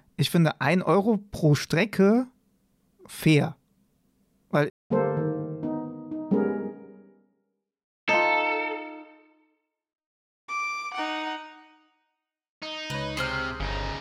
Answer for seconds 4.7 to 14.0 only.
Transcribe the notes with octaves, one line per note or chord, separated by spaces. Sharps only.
D3 G3 A3 A#3 A4 C5
D#3
B3 D#4
D#4
G3 G#3 B3 C#4 G#4 A#4
D#4 F4 A4
D6
D#4 F#5
D#4
C#2 B4 C#5
C3 G#4 C5 F6
G1 C#3 D#4